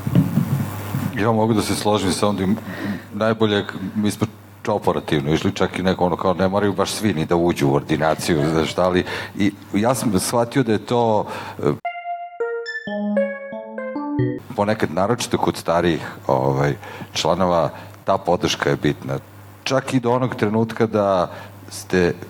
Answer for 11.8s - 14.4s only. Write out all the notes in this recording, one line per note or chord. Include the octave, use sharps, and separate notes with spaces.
F5
A#4
A6
G#3
C#5
A3
C5
D4
B2